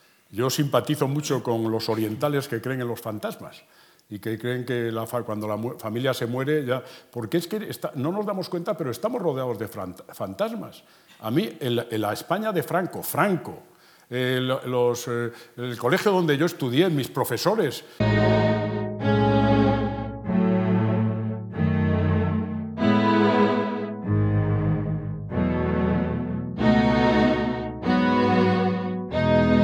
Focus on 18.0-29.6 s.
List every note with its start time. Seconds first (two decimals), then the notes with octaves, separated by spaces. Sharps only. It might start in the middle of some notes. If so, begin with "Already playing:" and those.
Already playing: A1 A2 G#3 D#4 F#4
19.00 B1 A2 G#3 C#4
20.26 A2 F#3 A3
21.52 F#2 D#3 A3
22.78 A2 G#3 B3 E4
24.04 A1 G#2 D#3
25.31 E2 B2 F#3 A3
26.57 C#2 B2 A3 D#4 F#4
27.83 G#2 F#3 B3 F#4
29.10 E2 B2 G#3 D#4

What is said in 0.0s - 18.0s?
Yo simpatizo mucho con los orientales que creen en los fantasmas y que creen que cuando la familia se muere ya... Porque es que no nos damos cuenta, pero estamos rodeados de fantasmas. A mí, en la, España de Franco, Franco, eh, eh, el colegio donde yo estudié, mis profesores,